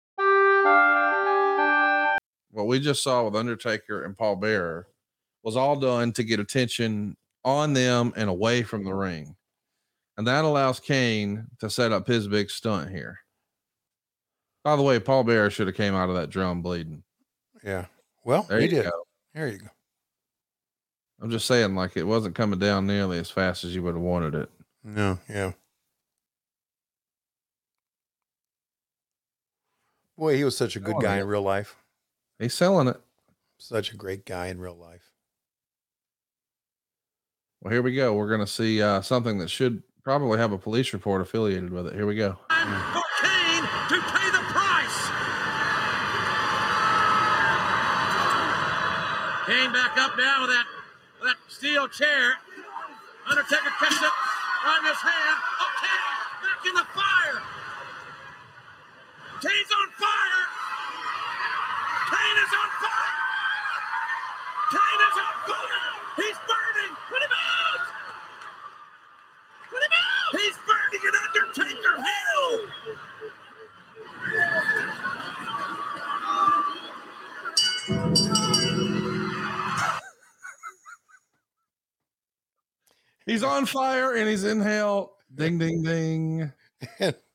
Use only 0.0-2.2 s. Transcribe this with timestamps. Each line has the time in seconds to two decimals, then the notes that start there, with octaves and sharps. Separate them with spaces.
0.18 G4 G5
0.64 D4 F5
0.95 G5
1.11 G4
1.26 G#5
1.57 D4 G5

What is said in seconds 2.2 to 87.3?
What we just saw with Undertaker and Paul Bearer was all done to get attention on them and away from the ring. And that allows Kane to set up his big stunt here. By the way, Paul Bearer should have came out of that drum bleeding. Yeah. Well, There he you did. go. There you go. I'm just saying, like it wasn't coming down nearly as fast as you would have wanted it. No, yeah. Boy, he was such a good Oh, guy yeah. in real life. He's selling it. Such a great guy in real life. Well, here we go. We're going to see uh, something that should probably have a police report affiliated with it. Here we go. For Kane to pay the price. Kane back up now with that steel chair. Undertaker catches it his hand. Kane back in the fire. Kane's on fire. Kane is on fire. Kane is on fire. He's burning. Put him out. Put him out. He's burning an Undertaker hell. He's on fire and he's in hell. Ding, ding, ding.